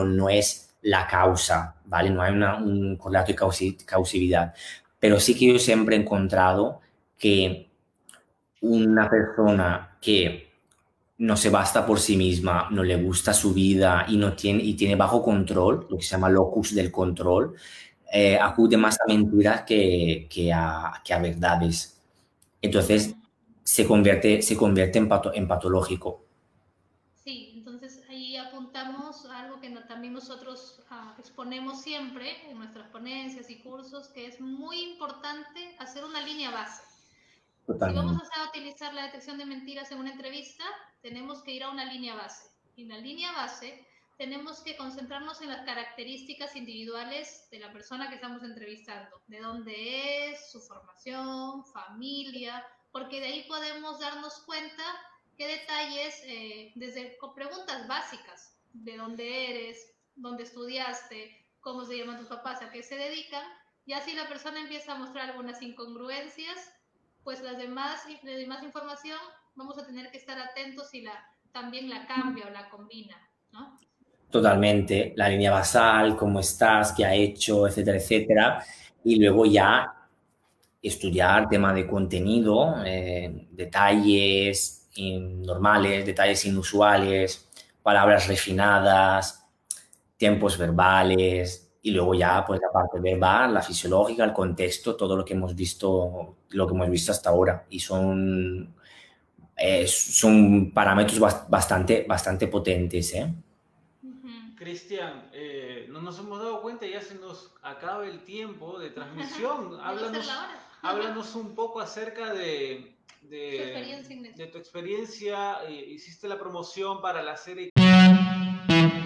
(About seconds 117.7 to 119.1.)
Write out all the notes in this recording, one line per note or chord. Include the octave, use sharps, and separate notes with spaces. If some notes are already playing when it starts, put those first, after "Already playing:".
F#3
E3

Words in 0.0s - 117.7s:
no es la causa, ¿vale? No hay un correlato de causividad. Pero sí que yo siempre he encontrado que una persona que no se basta por sí misma, no le gusta su vida y, no tiene, y tiene bajo control, lo que se llama locus del control, eh, acude más a mentiras que, que, a, que, a, verdades. Entonces se convierte, se convierte en, en patológico. Sí, entonces ahí apuntamos algo que también nosotros ah, exponemos siempre en nuestras ponencias y cursos, que es muy importante hacer una línea base si vamos a utilizar la detección de mentiras en una entrevista, tenemos que ir a una línea base. Y en la línea base tenemos que concentrarnos en las características individuales de la persona que estamos entrevistando, de dónde es, su formación, familia, porque de ahí podemos darnos cuenta qué detalles, eh, desde con preguntas básicas, de dónde eres, dónde estudiaste, cómo se llaman tus papás, a qué se dedican, Ya si la persona empieza a mostrar algunas incongruencias, pues las demás, la demás información vamos a tener que estar atentos si la, también la cambia o la combina, ¿no? Totalmente, la línea basal, cómo estás, qué ha hecho, etcétera, etcétera. Y luego ya estudiar tema de contenido, eh, detalles normales, detalles inusuales, palabras refinadas, tiempos verbales y luego ya pues la parte verbal, la fisiológica, el contexto, todo lo que hemos visto, lo que hemos visto hasta ahora y son eh, son parámetros bastante bastante potentes, ¿eh? Cristian, eh, no nos hemos dado cuenta, ya se nos acaba el tiempo de transmisión. háblanos, háblanos un poco acerca de, de, tu experiencia. Eh, hiciste la promoción para la serie